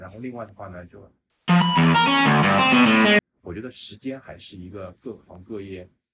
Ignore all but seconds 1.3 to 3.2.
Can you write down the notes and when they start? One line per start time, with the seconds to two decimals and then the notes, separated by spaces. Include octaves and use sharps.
1.49 F3
1.62 B5
1.78 E2
1.96 A#4
2.08 C#4
2.26 D2
2.44 G2
2.58 C4
2.72 B2
2.86 A2
3.05 G#3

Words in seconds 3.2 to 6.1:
我觉得时间还是一个各行各业